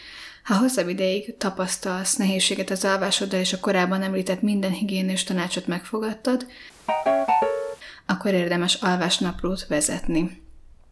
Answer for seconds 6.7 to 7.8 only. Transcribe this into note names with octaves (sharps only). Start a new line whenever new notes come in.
D#5 F#5 G5 A#5
C#4 C#5 E5 G5
F#5 A5 A#5
A4 A#4 C#5